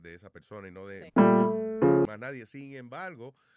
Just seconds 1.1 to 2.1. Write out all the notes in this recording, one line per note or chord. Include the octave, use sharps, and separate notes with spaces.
A#2 G3 A3
C#3 F3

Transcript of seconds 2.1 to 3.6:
más nadie. Sin embargo,